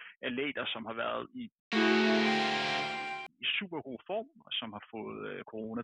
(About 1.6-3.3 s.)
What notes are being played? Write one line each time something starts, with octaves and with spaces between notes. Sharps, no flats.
D2 A3 A#3 E4 F#4 G#4
G5 C6 F6